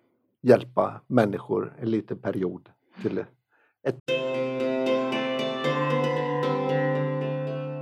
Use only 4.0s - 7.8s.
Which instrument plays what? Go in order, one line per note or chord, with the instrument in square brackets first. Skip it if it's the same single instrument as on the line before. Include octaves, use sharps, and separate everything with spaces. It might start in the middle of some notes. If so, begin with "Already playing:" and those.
[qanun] C3 C5
C3
C3
A3 C5
A3 D5
A3 D5
D3 C5
B3
B4
D3
G3 C4
D3
D3
A3
A3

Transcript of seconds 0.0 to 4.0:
hjälpa människor en liten period till ett